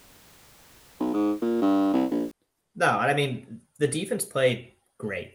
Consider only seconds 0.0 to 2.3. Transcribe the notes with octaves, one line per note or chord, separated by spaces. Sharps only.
B1
G#2
A#2
G2
C2
A#1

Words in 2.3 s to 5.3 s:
No, I mean the defense played great.